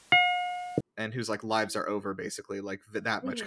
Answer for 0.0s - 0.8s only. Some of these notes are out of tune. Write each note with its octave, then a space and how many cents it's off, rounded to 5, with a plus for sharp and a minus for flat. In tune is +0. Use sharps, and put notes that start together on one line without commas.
F5 +45